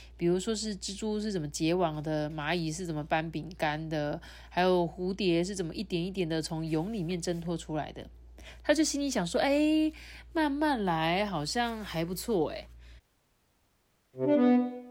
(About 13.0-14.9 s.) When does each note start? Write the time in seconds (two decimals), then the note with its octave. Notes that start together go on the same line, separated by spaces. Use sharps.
14.16 C3
14.26 D4
14.35 B3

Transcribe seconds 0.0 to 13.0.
比如说是蜘蛛是怎么结网的，蚂蚁是怎么搬饼干的，还有蝴蝶是怎么一点一点的从蛹里面挣脱出来的。他就心里想说：“哎，慢慢来，好像还不错，哎。”